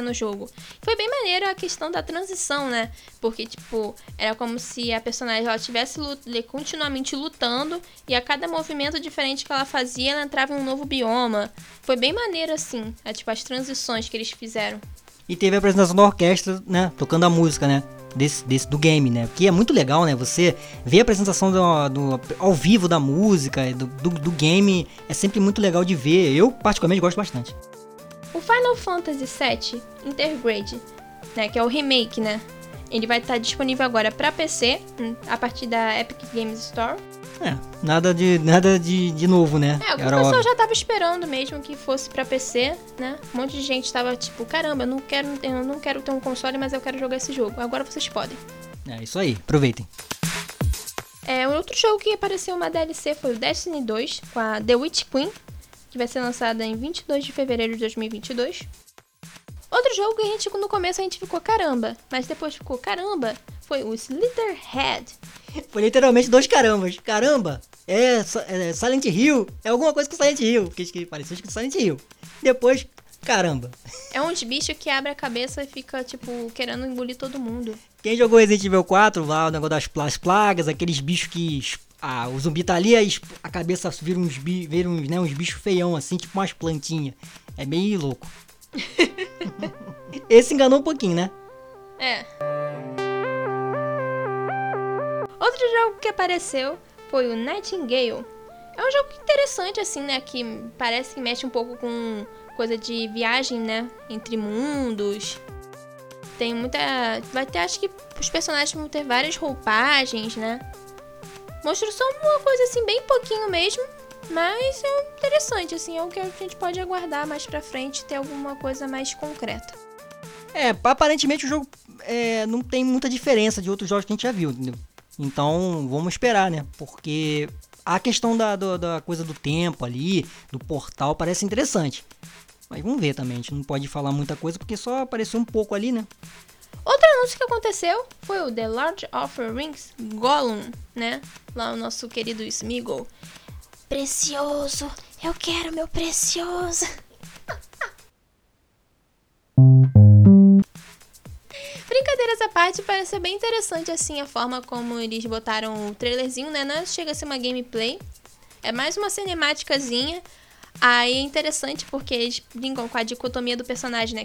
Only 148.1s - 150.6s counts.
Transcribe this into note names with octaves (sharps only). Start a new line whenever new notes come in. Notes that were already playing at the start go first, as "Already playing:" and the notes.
C3
G#2
G3